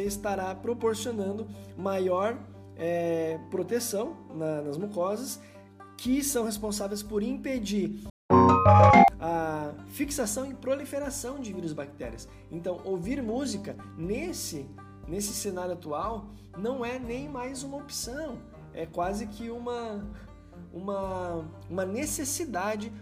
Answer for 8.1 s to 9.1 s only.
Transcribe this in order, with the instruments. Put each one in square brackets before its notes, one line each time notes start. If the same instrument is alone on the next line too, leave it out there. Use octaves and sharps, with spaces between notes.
[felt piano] F#2 B2 [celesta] A#4 C6 [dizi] A#5
[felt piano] D#6
[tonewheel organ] G2 D5 D#5 [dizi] G#5
[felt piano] C5 C#6
[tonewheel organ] F#3 G#3 B3 [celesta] F5 G5 [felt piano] C7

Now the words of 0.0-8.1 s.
estará proporcionando maior é, proteção na, nas mucosas, que são responsáveis por impedir